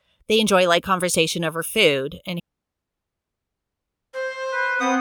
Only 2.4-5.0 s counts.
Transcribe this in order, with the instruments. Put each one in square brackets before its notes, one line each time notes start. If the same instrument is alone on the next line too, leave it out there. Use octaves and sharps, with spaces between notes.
[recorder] C5
[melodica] B4
[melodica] B3 F#5 D#6 [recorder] C4